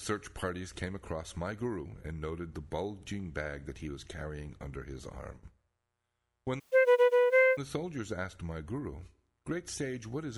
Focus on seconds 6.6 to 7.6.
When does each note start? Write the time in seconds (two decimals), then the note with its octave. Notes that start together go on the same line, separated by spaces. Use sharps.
6.73 C5
6.86 B4
6.98 B4
7.11 B4
7.31 C5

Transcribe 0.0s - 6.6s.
search parties came across my guru and noted the bulging bag that he was carrying under his arm. When